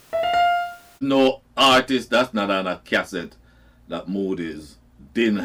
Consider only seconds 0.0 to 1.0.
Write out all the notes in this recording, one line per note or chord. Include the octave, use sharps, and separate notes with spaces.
E5
F5
F5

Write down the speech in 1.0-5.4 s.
no artist that's not on a cassette that Moodie's didn't